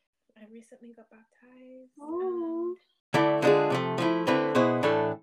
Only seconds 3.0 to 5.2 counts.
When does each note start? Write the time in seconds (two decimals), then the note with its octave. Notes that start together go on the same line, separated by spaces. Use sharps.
3.14 D3 A3 E4 A4 D5
3.42 D3 G#3 D4 F4 G#4
3.70 C3 F3 A3
3.98 F3 A3 E4
4.27 D3 A3 C4 E4 B4
4.55 B2 B3 E4 G#4 C5
4.83 A2 E3 A3 D4 A4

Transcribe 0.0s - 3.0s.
I recently got baptized. Oh.